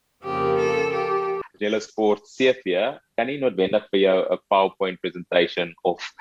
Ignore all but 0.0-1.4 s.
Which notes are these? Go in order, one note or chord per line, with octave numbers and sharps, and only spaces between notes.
F2 C#3 F3 A#3 G4
A4
G4